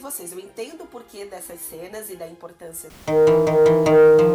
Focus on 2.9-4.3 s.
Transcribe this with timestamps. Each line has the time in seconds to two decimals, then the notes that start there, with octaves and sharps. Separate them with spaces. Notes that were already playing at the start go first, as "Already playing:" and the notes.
3.07 D#3
3.27 E3
3.47 D#3
3.66 E3
3.86 D#3
4.19 F3